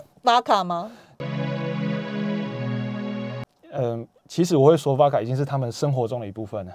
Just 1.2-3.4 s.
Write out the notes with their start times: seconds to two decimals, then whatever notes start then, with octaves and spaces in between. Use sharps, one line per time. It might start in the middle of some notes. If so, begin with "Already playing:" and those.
Already playing: C#3 E3 G#3 B4 C#5
1.51 C#5
2.40 B2 G#3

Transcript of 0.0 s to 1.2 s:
巴卡吗？